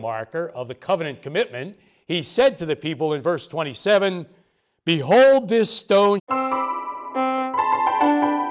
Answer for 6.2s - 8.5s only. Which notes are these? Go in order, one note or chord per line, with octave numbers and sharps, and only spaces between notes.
C4 C6 E6
B5 D6
C4
B5
A5 C6
A5 C6
G5 B5
D4 F#5 A5
G5 B5